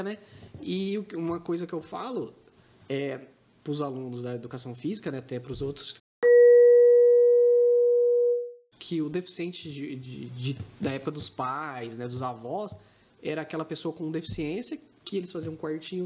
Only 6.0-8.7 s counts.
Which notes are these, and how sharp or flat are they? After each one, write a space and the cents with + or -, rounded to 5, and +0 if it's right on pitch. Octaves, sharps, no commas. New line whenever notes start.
B4 -40